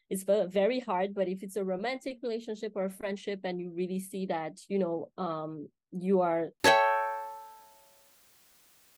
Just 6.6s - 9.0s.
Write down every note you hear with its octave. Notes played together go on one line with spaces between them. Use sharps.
A4 C#5 E5 G5